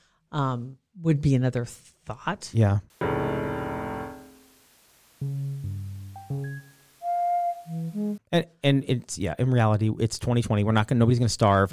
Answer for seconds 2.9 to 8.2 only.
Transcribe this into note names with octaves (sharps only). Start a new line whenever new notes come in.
F1 C#2 A2
C#3
G2
G5
C#3
G#6
F5
E3
G#3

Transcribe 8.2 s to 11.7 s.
And and it's yeah, in reality, it's 2020. We're not gonna nobody's gonna starve.